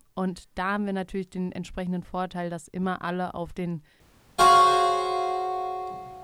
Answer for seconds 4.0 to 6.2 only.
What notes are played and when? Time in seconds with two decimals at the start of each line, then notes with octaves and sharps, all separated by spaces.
4.39 F#4 G#4 C5 C#5 F5